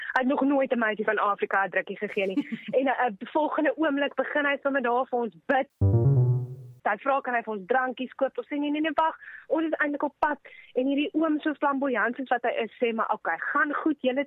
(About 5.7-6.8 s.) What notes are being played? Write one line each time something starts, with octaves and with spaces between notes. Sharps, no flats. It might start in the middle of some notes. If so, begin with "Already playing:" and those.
G2
A#2
C#3
B2